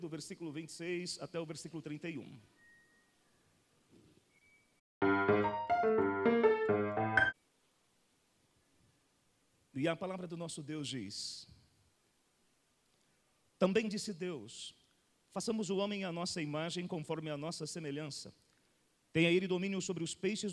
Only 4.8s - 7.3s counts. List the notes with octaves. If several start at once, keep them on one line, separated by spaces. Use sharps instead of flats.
G2
G#2
A#5
F5
A3
G2
A#3
A4
G#2
A2
G6